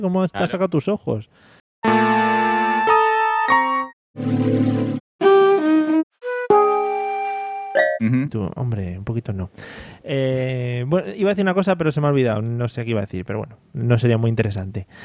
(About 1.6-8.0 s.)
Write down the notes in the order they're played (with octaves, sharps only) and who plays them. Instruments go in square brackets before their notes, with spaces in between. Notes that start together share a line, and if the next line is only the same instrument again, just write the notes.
[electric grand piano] A#2 A3 [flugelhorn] A5
[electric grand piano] A4 A#5 D#6
[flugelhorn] C4 [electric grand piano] A#5 C#6 A#6
[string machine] A2 D3 B3 C4
[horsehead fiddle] G4
D#4
[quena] B4
[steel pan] G#4 [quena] G5
[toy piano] C#5 D#5 F5